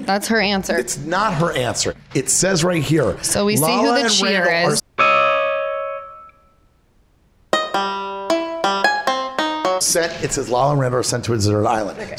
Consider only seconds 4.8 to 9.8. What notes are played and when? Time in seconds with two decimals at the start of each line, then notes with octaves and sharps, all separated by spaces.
4.99 C#5 D#5 D6 E6
7.53 D#5
7.74 G3
8.30 E4
8.64 G3
8.84 G#5
9.07 C4
9.39 D#4
9.65 F#3